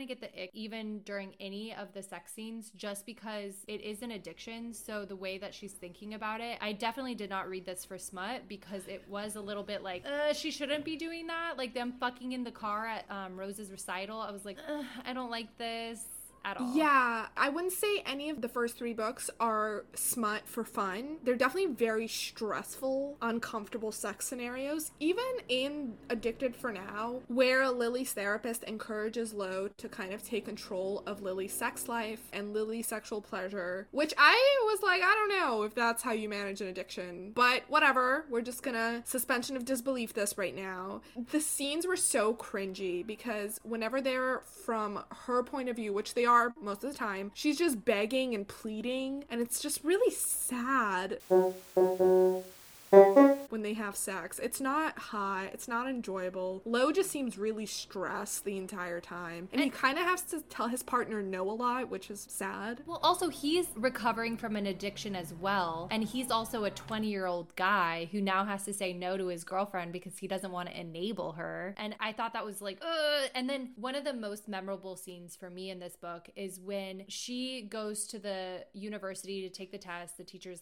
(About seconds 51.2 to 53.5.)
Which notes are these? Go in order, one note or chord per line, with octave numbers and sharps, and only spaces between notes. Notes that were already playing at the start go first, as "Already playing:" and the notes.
F#3
F#3
F#3
G3
C#4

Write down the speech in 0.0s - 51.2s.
of get the ick even during any of the sex scenes just because it is an addiction. So the way that she's thinking about it, I definitely did not read this for smut because it was a little bit like, uh, she shouldn't be doing that. Like them fucking in the car at um, Rose's recital. I was like, I don't like this. At all. Yeah, I wouldn't say any of the first three books are smut for fun. They're definitely very stressful, uncomfortable sex scenarios. Even in Addicted for Now, where Lily's therapist encourages Lo to kind of take control of Lily's sex life and Lily's sexual pleasure, which I was like, I don't know if that's how you manage an addiction, but whatever. We're just gonna suspension of disbelief this right now. The scenes were so cringy because whenever they're from her point of view, which they are most of the time, she's just begging and pleading, and it's just really sad